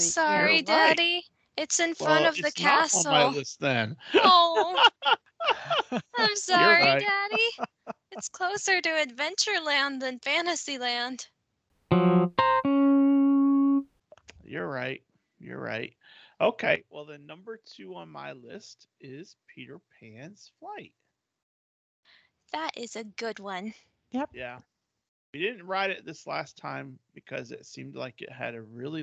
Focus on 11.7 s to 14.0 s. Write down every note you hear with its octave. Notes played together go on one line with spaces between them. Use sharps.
F3 F#3
C5 A#5
C#4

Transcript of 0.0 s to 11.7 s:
sorry, right. Daddy. It's in front Well, of the it's not castle. on my list then. Oh, I'm sorry, right. Daddy. It's closer to Adventureland than Fantasyland.